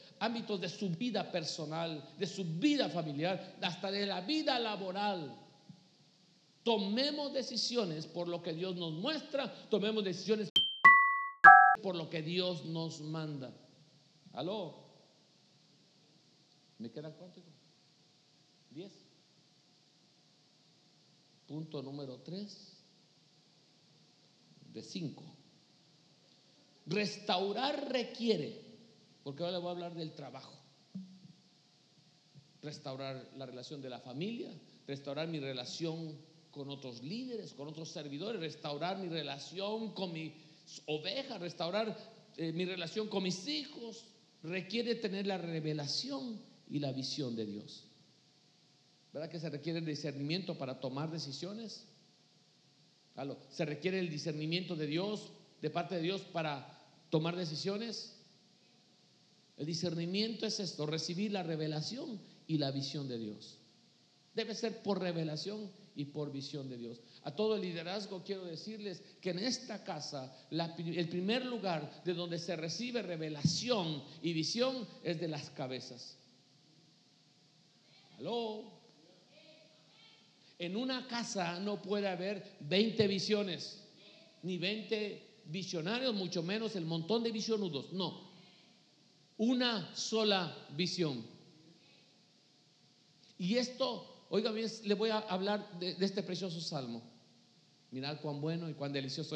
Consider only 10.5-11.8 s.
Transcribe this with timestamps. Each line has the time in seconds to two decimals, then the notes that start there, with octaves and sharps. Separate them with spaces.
10.56 G7
10.85 C#6 B6
11.44 F#5 G5 D6 E6 G6 G#6